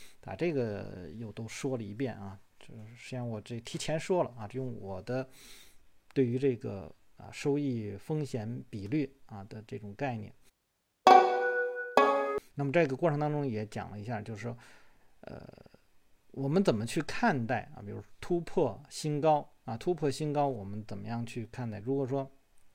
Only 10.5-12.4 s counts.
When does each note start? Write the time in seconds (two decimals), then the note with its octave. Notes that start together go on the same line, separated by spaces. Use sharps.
11.07 F#4 G4 B4
11.97 C#4 G#4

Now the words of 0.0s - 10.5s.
把这个又都说了一遍啊。就是实际上我这提前说了啊，用我的。对于这个啊收益风险比率啊的这种概念，